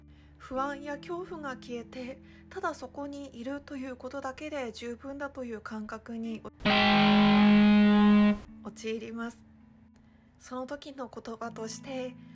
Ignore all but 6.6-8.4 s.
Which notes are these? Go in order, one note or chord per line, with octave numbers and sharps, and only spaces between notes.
G#3 G5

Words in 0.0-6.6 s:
不安や恐怖が消えてただそこにいるということだけで十分だという感覚に